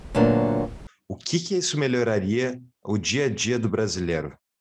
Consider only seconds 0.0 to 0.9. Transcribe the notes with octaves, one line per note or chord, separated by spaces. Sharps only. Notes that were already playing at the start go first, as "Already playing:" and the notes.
D2 A#2 F#3 B3 D4 A#4